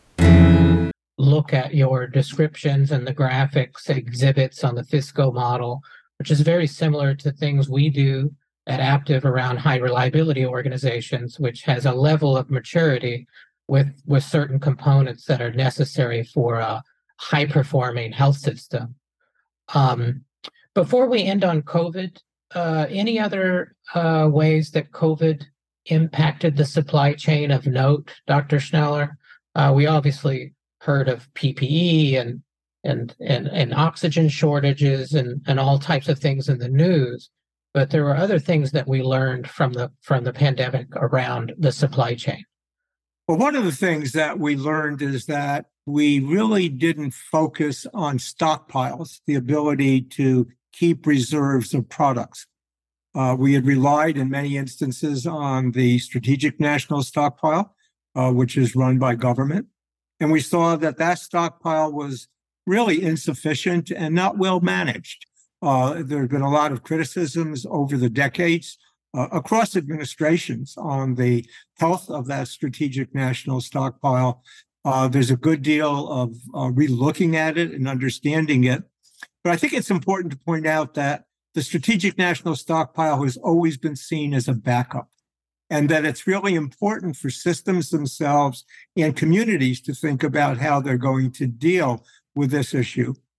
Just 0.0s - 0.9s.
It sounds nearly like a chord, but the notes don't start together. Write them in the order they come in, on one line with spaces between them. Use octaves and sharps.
F2 E3 C#3